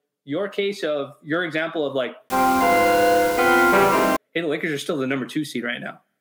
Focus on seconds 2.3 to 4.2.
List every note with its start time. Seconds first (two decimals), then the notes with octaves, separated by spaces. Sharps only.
2.32 F3 G3 C4
2.61 G#2 F4 B4 F5
3.37 B3 C4 F4 B4
3.72 C#3 E3 G3
3.92 G3 A3 C4 D#4 E4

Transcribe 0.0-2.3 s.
your case of your example of like,